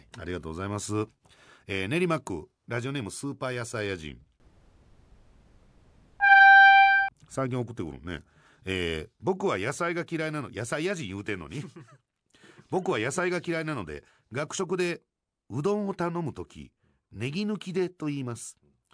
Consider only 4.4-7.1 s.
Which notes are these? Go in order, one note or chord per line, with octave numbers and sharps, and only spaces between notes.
G5